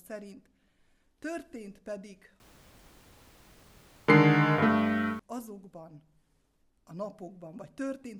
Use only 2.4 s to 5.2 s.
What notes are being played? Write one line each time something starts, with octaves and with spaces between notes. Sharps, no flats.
D3 D#3 G#3 C7
G2 A3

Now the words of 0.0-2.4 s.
szerint történt pedig